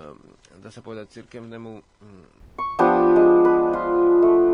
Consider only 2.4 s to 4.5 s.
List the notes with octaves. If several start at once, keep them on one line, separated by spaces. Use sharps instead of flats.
C#6
F3 B3 D4 G4
G#3
B4
F4
A3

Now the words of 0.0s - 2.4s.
dá sa povedať, cirkevnému, mm,